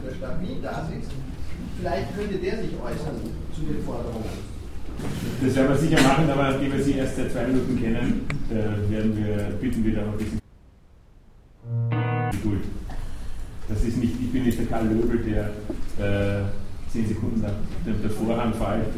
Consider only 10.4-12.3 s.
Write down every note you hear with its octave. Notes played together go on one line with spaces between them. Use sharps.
A#2
D#3 B3